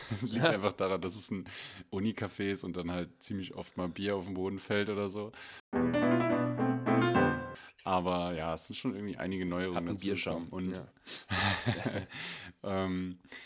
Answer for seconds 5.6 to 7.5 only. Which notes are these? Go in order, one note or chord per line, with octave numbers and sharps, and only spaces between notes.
E2 B2 G3 B3
D4
B2 B3 E4
F4
E4
B2 B3 D4
B2 A3 C4
B2 A3 C4 E4
F4
F2 D3 G3 B3 C5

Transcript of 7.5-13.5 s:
Aber ja, es sind schon irgendwie einige Neuerungen dazu Bierschaum. Und ja, ähm,